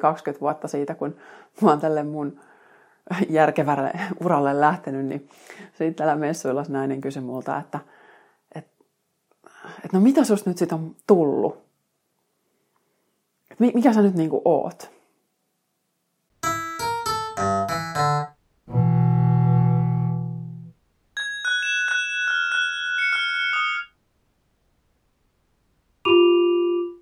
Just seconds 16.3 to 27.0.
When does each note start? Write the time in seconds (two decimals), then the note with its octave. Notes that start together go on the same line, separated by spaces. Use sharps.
16.43 E4
16.79 A#4
17.06 A4
17.37 G2
17.69 E3
17.95 D3
18.69 B2 E3
21.17 G#6
21.45 F#6
21.63 E7
21.88 F#6
22.28 F6
22.52 F#6
22.98 C#7
23.13 F6
23.53 D#6
26.05 F4 G4 B5 D6 D#7 F7